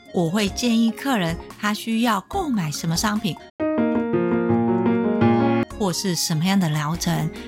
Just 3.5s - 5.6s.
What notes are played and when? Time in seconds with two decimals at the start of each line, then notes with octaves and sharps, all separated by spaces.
3.60 D#4
3.78 A#3
3.95 A#3
4.13 F3
4.31 A#3
4.49 A#2
4.68 F#3
4.86 A#3
5.04 G#3
5.21 A#2
5.40 C#4